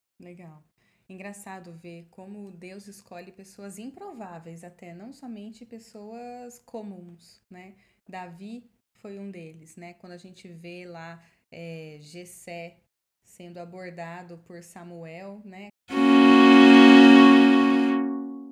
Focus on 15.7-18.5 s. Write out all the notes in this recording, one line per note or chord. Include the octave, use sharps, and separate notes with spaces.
A#3 C#4 F#4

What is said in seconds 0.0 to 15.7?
Legal. Engraçado ver como Deus escolhe pessoas improváveis, até não somente pessoas comuns, né? Davi foi um deles, né? Quando a gente vê lá é, Jessé sendo abordado por Samuel, né?